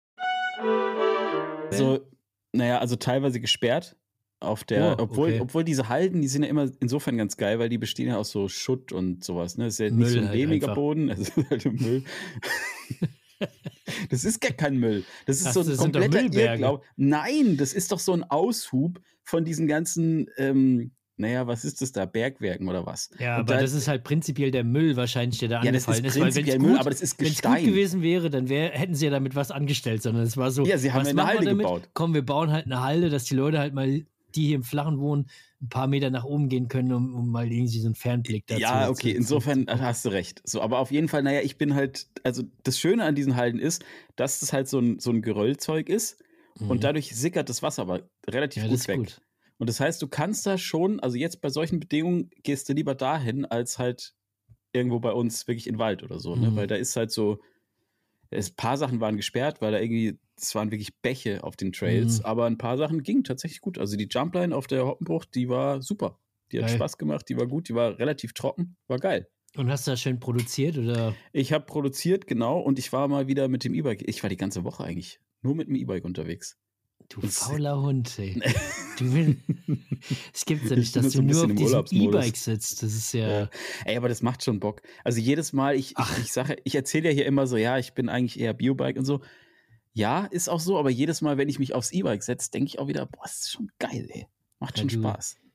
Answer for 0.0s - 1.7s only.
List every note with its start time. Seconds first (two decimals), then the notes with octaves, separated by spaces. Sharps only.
0.21 F#5
0.60 A3 G4 B4
0.96 A3 E4 G4 D5
1.34 D#3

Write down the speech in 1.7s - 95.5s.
Also, naja, also teilweise gesperrt auf der, oh, obwohl, okay. obwohl diese Halden, die sind ja immer insofern ganz geil, weil die bestehen ja aus so Schutt und sowas. Ne? Das ist ja Müll nicht so ein halt lehmiger Boden, es ist halt Müll. das ist gar kein Müll. Das ist Ach, so ein kompletter Irrglaube. Nein, das ist doch so ein Aushub von diesen ganzen, ähm, naja, was ist das da? Bergwerken oder was? Ja, und aber da, das ist halt prinzipiell der Müll wahrscheinlich, der da ja, angefallen das ist. Weil wenn Müll, aber das ist Gestein. Wenn es gut gewesen wäre, dann wär, hätten sie ja damit was angestellt, sondern es war so. Ja, sie haben eine Halde gebaut. Komm, wir bauen halt eine Halde, dass die Leute halt mal die hier im Flachen wohnen, ein paar Meter nach oben gehen können, um, um mal irgendwie so einen Fernblick dazu Ja, okay, zu, insofern hast du recht. So, aber auf jeden Fall, naja, ich bin halt, also das Schöne an diesen Halden ist, dass es halt so ein, so ein Geröllzeug ist mhm. und dadurch sickert das Wasser aber relativ ja, gut weg. Gut. Und das heißt, du kannst da schon, also jetzt bei solchen Bedingungen gehst du lieber dahin, als halt irgendwo bei uns wirklich in den Wald oder so, ne? mhm. ne? Weil da ist halt so, ein paar Sachen waren gesperrt, weil da irgendwie es waren wirklich Bäche auf den Trails, mhm. aber ein paar Sachen gingen tatsächlich gut. Also die Jumpline auf der Hoppenbrucht, die war super. Die hat geil. Spaß gemacht, die war gut, die war relativ trocken, war geil. Und hast du das schön produziert oder? Ich habe produziert, genau, und ich war mal wieder mit dem E-Bike. Ich war die ganze Woche eigentlich nur mit dem E-Bike unterwegs. Du fauler Hund, ey. Du will, es gibt ja nicht, dass du nur auf diesem E-Bike sitzt. Das ist ja, ja. Ey, aber das macht schon Bock. Also jedes Mal, ich, ich, ich sage, ich erzähle ja hier immer so, ja, ich bin eigentlich eher Biobike und so. Ja, ist auch so, aber jedes Mal, wenn ich mich aufs E-Bike setze, denke ich auch wieder, boah, das ist schon geil, ey. Macht schon ja, du, Spaß.